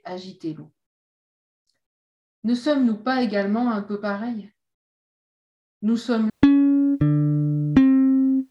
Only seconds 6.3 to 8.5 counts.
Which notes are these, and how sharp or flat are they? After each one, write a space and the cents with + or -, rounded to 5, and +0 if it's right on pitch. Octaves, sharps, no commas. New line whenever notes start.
C#4 +20
D3 +15
C4 +25